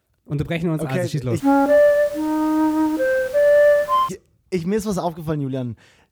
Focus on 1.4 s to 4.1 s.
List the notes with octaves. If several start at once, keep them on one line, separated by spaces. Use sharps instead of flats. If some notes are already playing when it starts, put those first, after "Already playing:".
C#4
D5
D#4
C5
D5
C6